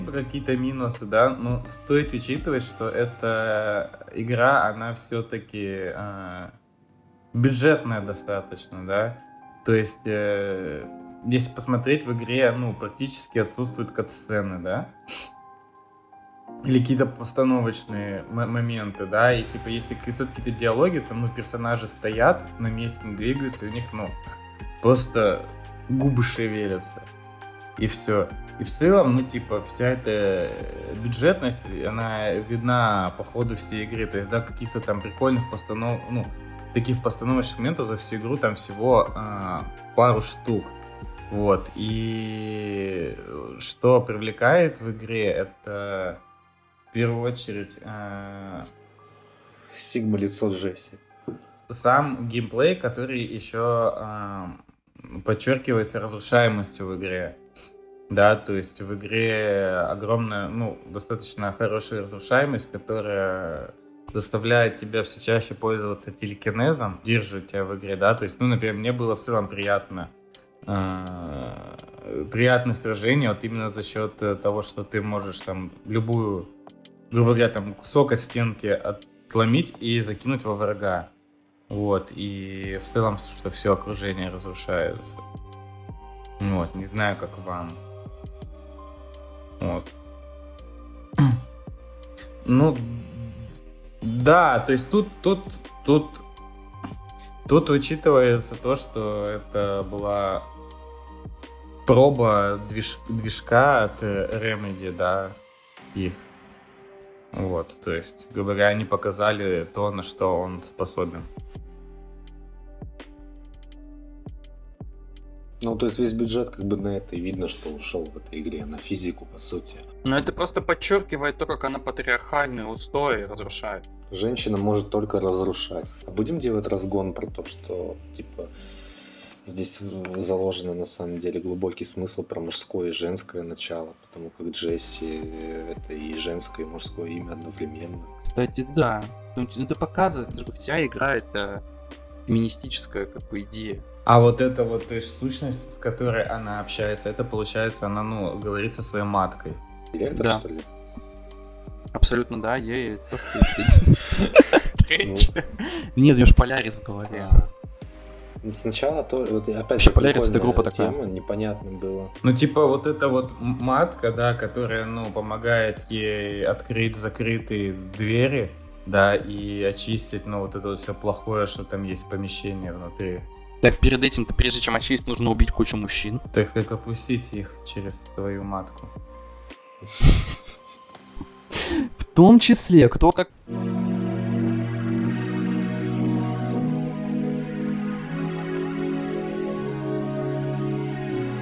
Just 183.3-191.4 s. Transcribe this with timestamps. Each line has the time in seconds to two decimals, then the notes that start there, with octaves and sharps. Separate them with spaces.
183.45 A#2 F#3 A#3 E4
184.97 B2 F#3 A#3 D#4 F#4
186.50 D#3 G#3 B3
188.03 E3 G#3 C#4 F#4
189.55 C#3 G#3 D#4 F#4
191.08 B2 G#3 C#4 F#4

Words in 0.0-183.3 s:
про какие-то минусы, да, но стоит учитывать, что эта игра, она все-таки бюджетная достаточно, да. То есть, э, если посмотреть в игре, ну, практически отсутствуют кат-сцены, да. Или какие-то постановочные моменты, да, и типа, если все-таки какие-то диалоги, там, ну, персонажи стоят на месте, не двигаются, и у них, ну, просто губы шевелятся, и все. И в целом, ну, типа, вся эта бюджетность, она видна по ходу всей игры. То есть, да, каких-то там прикольных постанов... Ну, таких постановочных моментов за всю игру там всего а, пару штук. Вот. И что привлекает в игре, это в первую очередь а, Сигма лицо Джесси. сам геймплей, который еще а, подчеркивается разрушаемостью в игре. Да, то есть в игре огромная, ну, достаточно хорошая разрушаемость, которая заставляет тебя все чаще пользоваться телекинезом, держит тебя в игре, да, то есть, ну, например, мне было в целом приятно, э, приятное сражение, вот именно за счет того, что ты можешь там любую, грубо говоря, там кусок от стенки отломить и закинуть во врага, вот, и в целом, что все окружение разрушается. Вот, не знаю, как вам. Вот. Ну, да, то есть тут, тут, тут, тут учитывается то, что это была проба движ, движка от Remedy, да, их. Вот, то есть, говоря, они показали то, на что он способен. Ну, то есть весь бюджет как бы на это и видно, что ушел в этой игре, на физику, по сути. Но это просто подчеркивает то, как она патриархальные устои разрушает. Женщина может только разрушать. А будем делать разгон про то, что, типа, здесь заложено на самом деле глубокий смысл про мужское и женское начало, потому как Джесси это и женское, и мужское имя одновременно. Кстати, да. Ну, Это показывает, что вся игра это феминистическая как бы идея. А вот это вот, то есть сущность, с которой она общается, это получается, она, ну, говорит со своей маткой. Директор, Да. что ли? Абсолютно, да, ей то, что. Нет, у нее ж Полярис в голове. Сначала то, вот опять Вообще, же, Polaris это группа такая. тема, непонятно было. Ну, типа, вот эта вот матка, да, которая, ну, помогает ей открыть закрытые двери, да, и очистить, ну, вот это вот все плохое, что там есть помещение внутри. Так, перед этим-то, прежде чем очистить, нужно убить кучу мужчин. Так сказать, пропустить их через твою матку. В том числе, кто как